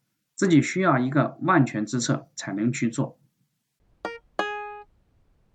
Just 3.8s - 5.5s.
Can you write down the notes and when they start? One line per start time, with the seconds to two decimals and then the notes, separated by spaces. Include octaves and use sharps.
4.05 A#4
4.39 G#4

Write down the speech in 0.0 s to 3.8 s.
自己需要一个万全之策才能去做。